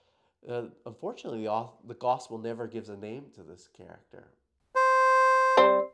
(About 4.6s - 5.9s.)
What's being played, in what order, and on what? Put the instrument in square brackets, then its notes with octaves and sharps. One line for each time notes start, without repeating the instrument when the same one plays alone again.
[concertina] C5
[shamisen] G3 C4 C5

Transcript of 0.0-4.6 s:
Uh, unfortunately, the, gospel never gives a name to this character.